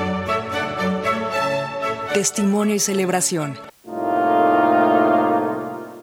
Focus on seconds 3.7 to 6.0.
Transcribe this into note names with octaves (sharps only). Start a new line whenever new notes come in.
C2 A2 A3 A#3 D#4 F4